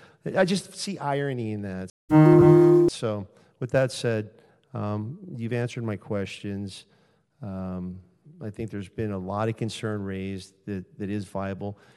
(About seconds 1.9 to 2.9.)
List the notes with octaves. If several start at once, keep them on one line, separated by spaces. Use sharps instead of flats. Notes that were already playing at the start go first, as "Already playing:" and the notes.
D#3 D#4
F4
D#3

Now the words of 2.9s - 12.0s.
So with that said, um, you've answered my questions. Um, I think there's been a lot of concern raised that, that is viable.